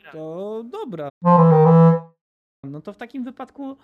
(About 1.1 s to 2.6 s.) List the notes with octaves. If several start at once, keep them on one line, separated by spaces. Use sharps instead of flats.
F3
E3
D#3
E3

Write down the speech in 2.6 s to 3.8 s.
no to w takim wypadku